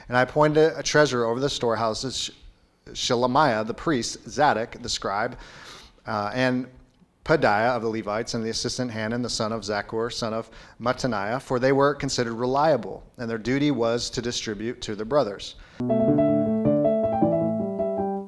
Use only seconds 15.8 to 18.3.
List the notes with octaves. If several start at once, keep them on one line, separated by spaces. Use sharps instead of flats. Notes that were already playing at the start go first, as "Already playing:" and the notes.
Already playing: B2
A3 E5
E5
D3
E5
A2
A3
D3 D5
A3 E5
A2 E5
G5
E3 D5
E5
A2
G3
G3 E5
G3 G5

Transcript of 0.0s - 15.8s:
and I appointed a treasurer over the storehouses Shelemiah the priest, Zadok the scribe, uh, and Pedaiah of the Levites, and the assistant Hanan the son of Zaccur, son of Mattaniah, for they were considered reliable, and their duty was to distribute to their brothers.